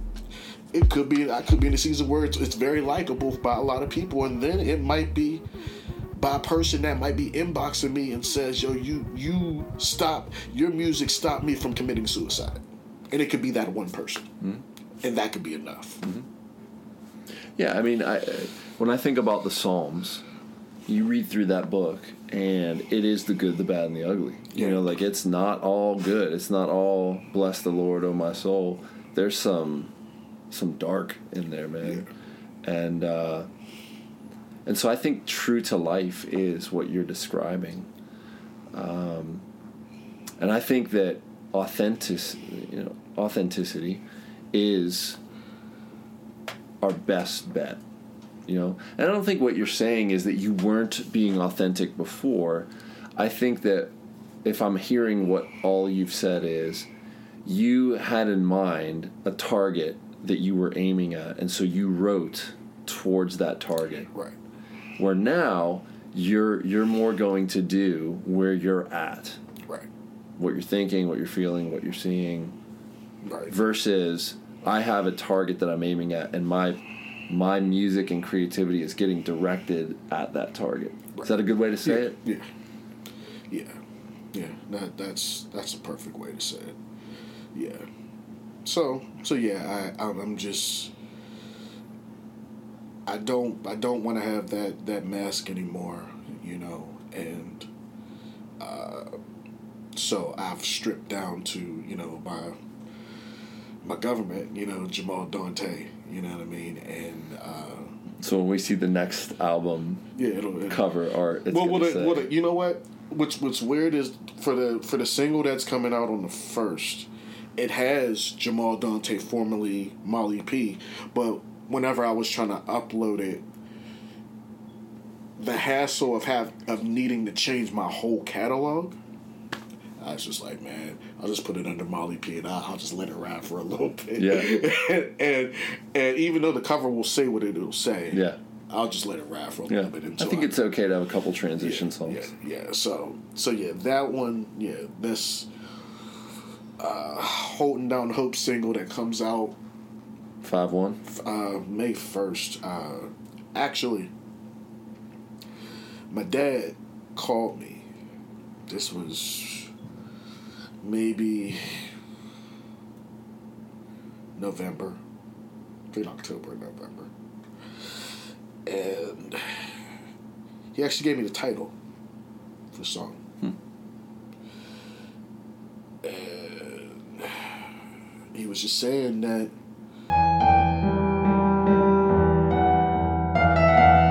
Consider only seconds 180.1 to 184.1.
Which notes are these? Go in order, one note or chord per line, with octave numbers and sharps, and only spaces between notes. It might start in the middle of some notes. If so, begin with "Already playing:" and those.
Already playing: E2 G#5
E2 G5
G3
G3
G3
E2
E2 F#5
E2
E2 F5
E5
F#5
E2 F5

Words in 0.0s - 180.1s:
it could be I could be in a season where it's, it's very likable by a lot of people, and then it might be by a person that might be inboxing me and says, "Yo, you you stop your music stopped me from committing suicide," and it could be that one person, mm-hmm. and that could be enough. Mm-hmm. Yeah, I mean, I uh, when I think about the Psalms, you read through that book, and it is the good, the bad, and the ugly. You Yeah. know, like it's not all good. It's not all bless the Lord, oh my soul. There's some some dark in there, man, and uh, and so I think true to life is what you're describing. Um, and I think that authentic, you know, authenticity is our best bet. You know, and I don't think what you're saying is that you weren't being authentic before. I think that if I'm hearing what all you've said is, you had in mind a target that you were aiming at, and so you wrote towards that target. Right. Where now you're you're more going to do where you're at, Right. what you're thinking, what you're feeling, what you're seeing, Right. versus I have a target that I'm aiming at, and my my music and creativity is getting directed at that target. Is that a good way to say it? Yeah. Yeah. Yeah. That that's that's a perfect way to say it. Yeah. So so yeah, I I'm just I don't I don't want to have that that mask anymore, you know, and uh so I've stripped down to, you know, my my government, you know, Jamal Dante, you know what I mean? And uh So when we see the next album yeah, it'll, it'll cover art, it's well, what say- what it, you know what? What's what's weird is for the for the single that's coming out on the first, it has Jamal Dante, formerly Maali P. But whenever I was trying to upload it, the hassle of have of needing to change my whole catalog, I was just like, man, I'll just put it under Maali P and I'll, I'll just let it ride for a little bit. Yeah. and, and and even though the cover will say what it'll say, Yeah. I'll just let it ride for a Yeah. little bit. I think it's okay to have a couple transition yeah, songs. Yeah, yeah. So so yeah, that one, yeah, this uh holding down hope single that comes out Five one. uh May first. Uh actually my dad called me. This was maybe November. Between October and November. And he actually gave me the title for the song. And he was just saying that